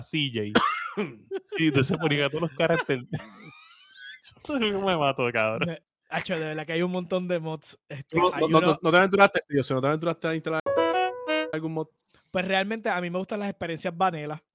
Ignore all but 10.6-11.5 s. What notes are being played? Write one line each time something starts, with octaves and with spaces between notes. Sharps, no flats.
C#5
E4 B4
F#4
D#4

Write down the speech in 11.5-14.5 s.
algún mod. Pues realmente a mí me gustan las experiencias vanilla.